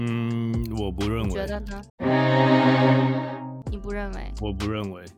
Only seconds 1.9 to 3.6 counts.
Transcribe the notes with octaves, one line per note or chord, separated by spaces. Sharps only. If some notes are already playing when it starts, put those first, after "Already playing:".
C3 C#4 D#4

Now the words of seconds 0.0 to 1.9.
嗯，我不认为。觉得呢？